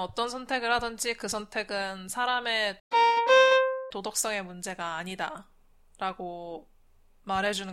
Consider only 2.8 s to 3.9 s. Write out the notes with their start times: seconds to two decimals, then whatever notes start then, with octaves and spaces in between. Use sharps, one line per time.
2.92 A#4
3.28 C5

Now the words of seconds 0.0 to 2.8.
어떤 선택을 하든지 그 선택은 사람의